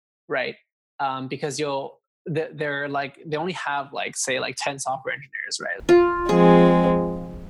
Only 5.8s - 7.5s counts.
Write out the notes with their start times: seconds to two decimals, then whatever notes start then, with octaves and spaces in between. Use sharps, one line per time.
5.89 F4
6.29 F3 G#3 C4 G#4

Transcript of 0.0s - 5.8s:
right? Um, because you'll they're like they only have like say like 10 software engineers right